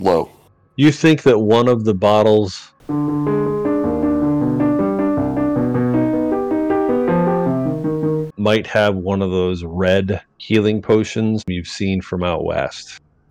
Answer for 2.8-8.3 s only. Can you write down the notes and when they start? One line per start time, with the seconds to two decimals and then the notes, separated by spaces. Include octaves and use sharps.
2.89 D3
3.08 D3
3.27 G#3
3.46 G#3
3.65 D4
3.84 D#2
4.03 D4
4.22 D3
4.41 B2
4.60 D4
4.79 G3
4.99 D4
5.17 C2
5.37 D4
5.56 B2
5.74 B2
5.94 D#4
6.13 B3
6.32 G4
6.51 D#4
6.70 G4
6.89 B3
7.08 F3
7.27 G4
7.46 C3
7.65 D#3
7.84 D#3
8.03 D#3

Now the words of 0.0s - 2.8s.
low. You think that one of the bottles